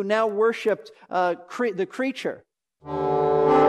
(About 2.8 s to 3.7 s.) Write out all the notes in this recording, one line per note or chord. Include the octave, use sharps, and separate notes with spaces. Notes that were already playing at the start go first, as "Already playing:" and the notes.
D#2 D3
C4 D4